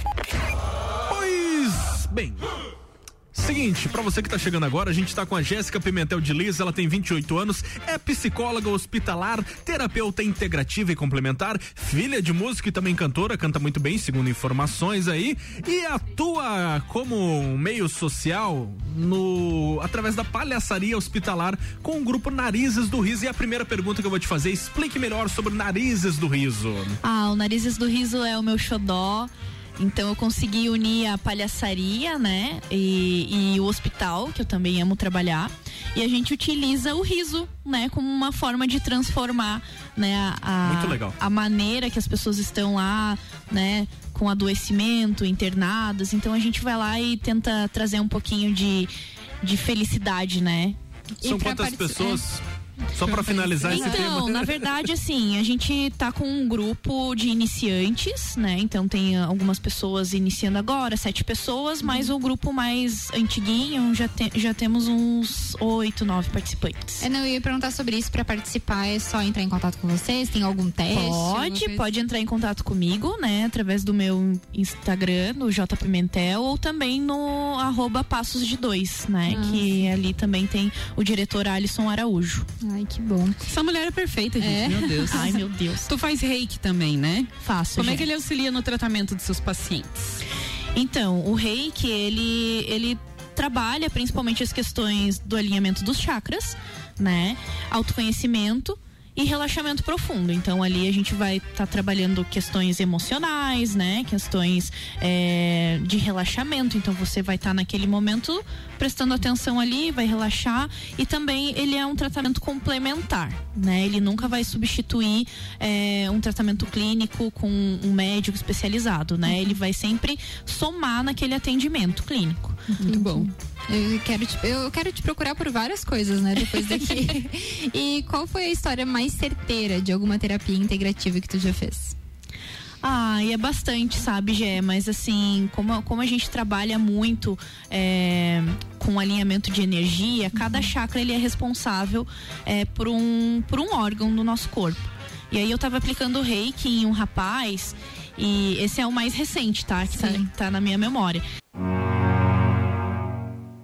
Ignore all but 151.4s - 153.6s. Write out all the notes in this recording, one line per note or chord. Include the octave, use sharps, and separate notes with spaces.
F#2 A#2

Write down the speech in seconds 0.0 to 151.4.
Bem. Seguinte, pra você que tá chegando agora, a gente tá com a Jéssica Pimentel de Liz, ela tem 28 anos, é psicóloga hospitalar, terapeuta integrativa e complementar, filha de músico e também cantora, canta muito bem, segundo informações aí, e atua como meio social no através da palhaçaria hospitalar com o grupo Narizes do Riso. E a primeira pergunta que eu vou te fazer, explique melhor sobre Narizes do Riso. Ah, o Narizes do Riso é o meu xodó. Então eu consegui unir a palhaçaria, né? E, e, o hospital, que eu também amo trabalhar. E a gente utiliza o riso, né? Como uma forma de transformar, né? A, legal. a maneira que as pessoas estão lá, né? Com adoecimento, internadas. Então a gente vai lá e tenta trazer um pouquinho de, de felicidade, né? São quantas pessoas? Só para finalizar então, esse tema. Então, na verdade, assim, a gente tá com um grupo de iniciantes, né? Então tem algumas pessoas iniciando agora, sete pessoas, mas o grupo mais antiguinho já, te, já temos uns oito, nove participantes. Eu não eu ia perguntar sobre isso para participar, é só entrar em contato com vocês? Tem algum teste? Pode, coisa? pode entrar em contato comigo, né? Através do meu Instagram, no J Pimentel, ou também no arroba Passos de Dois, né? Ah, que ali também tem o diretor Alisson Araújo. Ai, que bom. Essa mulher é perfeita, gente. É? Meu Deus. Ai, meu Deus. Tu faz reiki também, né? Faço. Como é gente. que ele auxilia no tratamento dos seus pacientes? Então, o reiki, ele, ele trabalha principalmente as questões do alinhamento dos chakras, né? Autoconhecimento e relaxamento profundo. Então ali a gente vai estar trabalhando questões emocionais, né? Questões é, de relaxamento. Então você vai estar naquele momento prestando atenção ali, vai relaxar e também ele é um tratamento complementar, né? Ele nunca vai substituir é, um tratamento clínico com um médico especializado, né? Ele vai sempre somar naquele atendimento clínico. Muito bom. Eu quero, te, eu quero te procurar por várias coisas, né? Depois daqui. e qual foi a história mais certeira de alguma terapia integrativa que tu já fez? Ah, e é bastante, sabe, Gé? Mas assim, como, como a gente trabalha muito é, com alinhamento de energia, cada chakra ele é responsável é, por, um, por um órgão do nosso corpo. E aí eu tava aplicando reiki em um rapaz E esse é o mais recente, tá? Que tá, tá na minha memória.